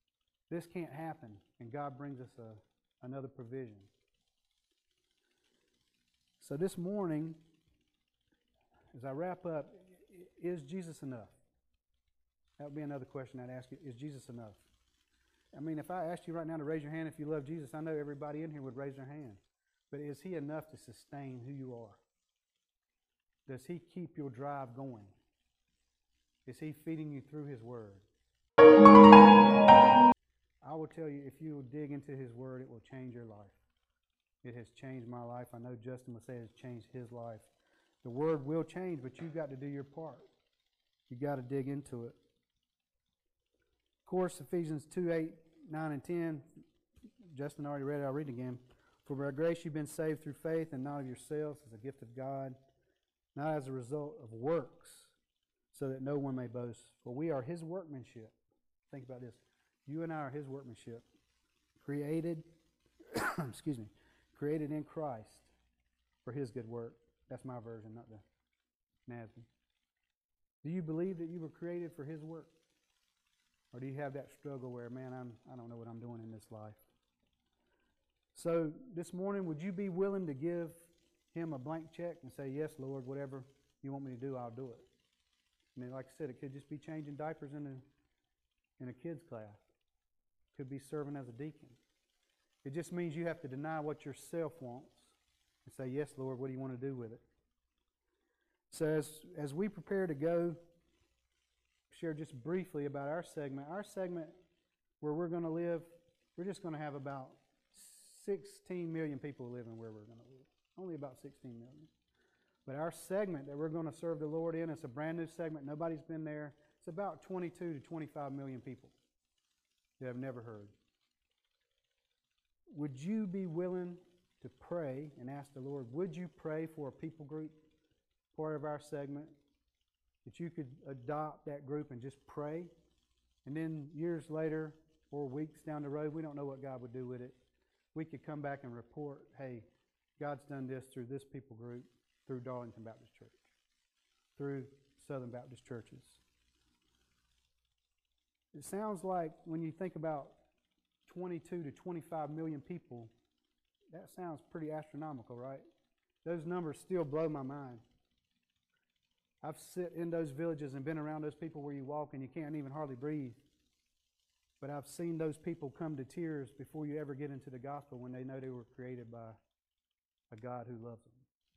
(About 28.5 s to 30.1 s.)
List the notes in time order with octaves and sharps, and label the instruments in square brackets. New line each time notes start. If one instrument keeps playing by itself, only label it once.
[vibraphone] D#4 [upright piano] A#4 C#5
[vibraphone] G#3
[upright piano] C#6
[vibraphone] G#3 [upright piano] B5
[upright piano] A#5
[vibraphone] B4 [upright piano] G#5 B5
[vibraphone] B4
D#5
[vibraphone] B3 [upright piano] G5 A#5
[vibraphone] B3